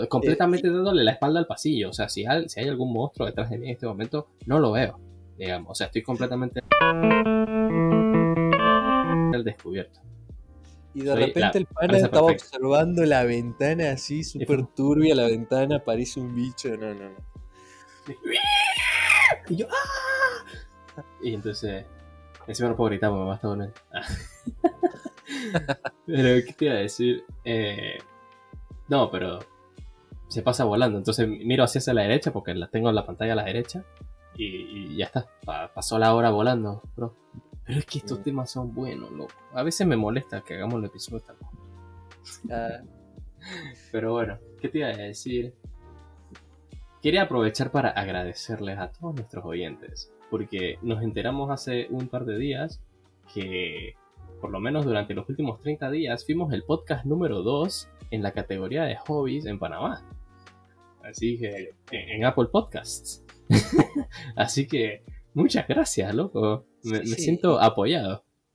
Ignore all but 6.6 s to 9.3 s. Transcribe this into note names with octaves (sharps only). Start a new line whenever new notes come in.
D5
E3 B4 C#5
A3
A#4 C5
A3
A3
E3
A3
E3
E3
C#5
A3 C5 D5
C4
E3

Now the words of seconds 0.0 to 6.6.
Ah, completamente dándole la espalda al pasillo. O sea, si hay, si hay algún monstruo detrás de mí en este momento, no lo veo. Digamos, o sea, estoy completamente